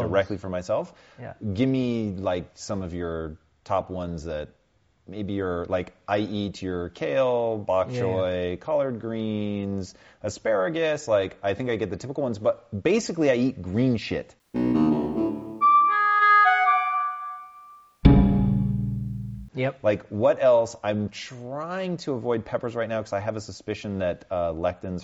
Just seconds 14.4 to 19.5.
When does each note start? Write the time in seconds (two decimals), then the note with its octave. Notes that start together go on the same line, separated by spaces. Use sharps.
14.54 B1
14.74 D#2
14.91 D2
15.16 A2
15.61 D6
15.90 G#4
16.20 G#4
16.45 F#5
16.66 D6
18.05 A#1 C#3 G3 C#4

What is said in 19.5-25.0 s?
Yep. Like what else? I'm trying to avoid peppers right now because I have a suspicion that uh, lectins